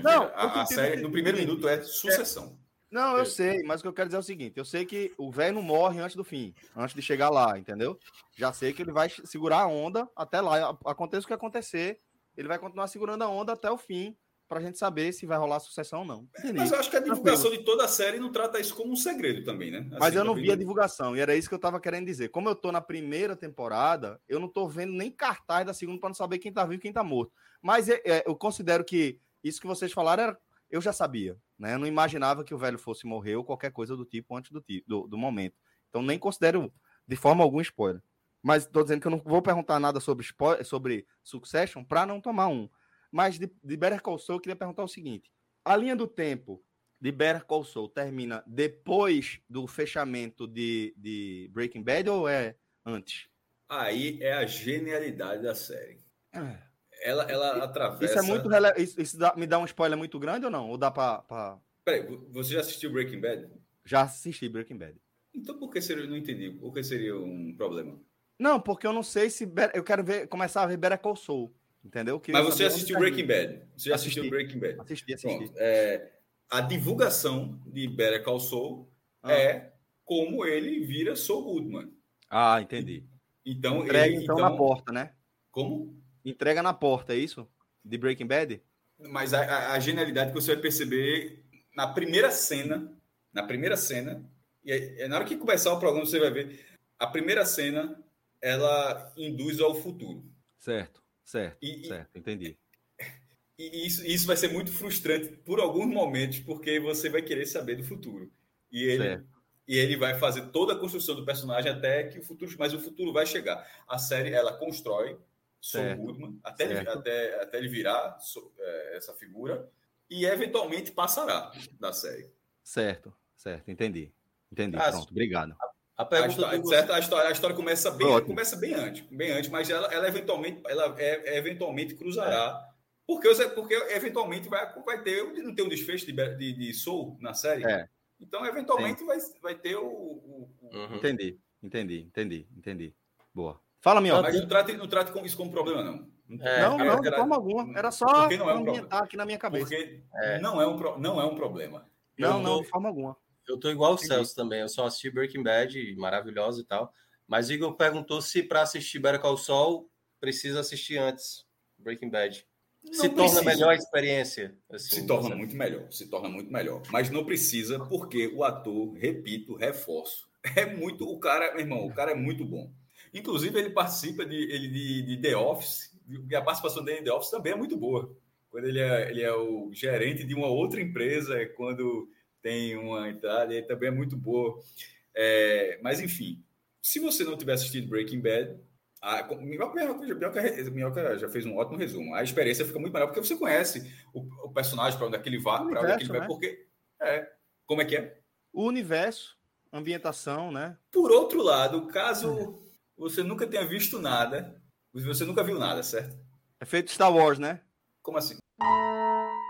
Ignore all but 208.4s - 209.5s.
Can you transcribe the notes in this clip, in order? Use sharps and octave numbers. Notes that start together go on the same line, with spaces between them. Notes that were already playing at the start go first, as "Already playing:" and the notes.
A3 A#5 B5